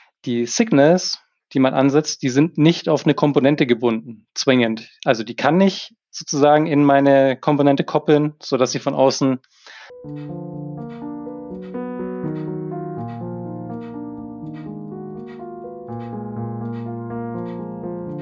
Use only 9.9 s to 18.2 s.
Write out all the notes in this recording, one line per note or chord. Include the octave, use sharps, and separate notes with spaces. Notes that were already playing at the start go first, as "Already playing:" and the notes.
Already playing: B4
D3
F3
D3
A#3
D4
B4
F#3
B3
F#3
D#3
F#3
F4
A#2
F3
D#4
A#3
D4
A#3
D#3
G#3
F#4
A#3
F4
B4
A#2
G#3
A#2
A#3
F4
A#3
F3
G#3
F3
D3